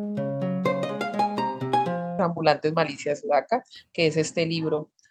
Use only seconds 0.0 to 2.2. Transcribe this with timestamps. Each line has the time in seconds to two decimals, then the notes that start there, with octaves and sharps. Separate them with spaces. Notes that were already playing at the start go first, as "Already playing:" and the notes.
Already playing: G#3
0.17 C#3
0.42 F#3
0.65 C#3 C5
0.83 D#5
0.89 G#3
1.01 F5
1.14 G#3
1.19 G#5
1.37 C3 A#5
1.61 C3
1.73 G#5
1.86 F3